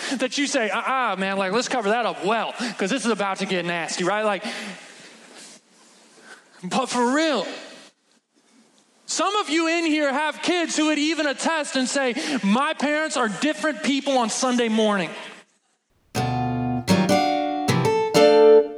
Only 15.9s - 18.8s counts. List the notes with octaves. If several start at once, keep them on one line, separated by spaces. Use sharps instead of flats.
D2 B2 F4
D#3 F#3 G3 F4
D4 F#4 F5
D#2 C3 E3 F3
A4
A3 D4 A4 D5 F5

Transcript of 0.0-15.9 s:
That you say, ah, uh-uh, man, like, let's cover that up well, because this is about to get nasty, right? Like, but for real, some of you in here have kids who would even attest and say, My parents are different people on Sunday morning.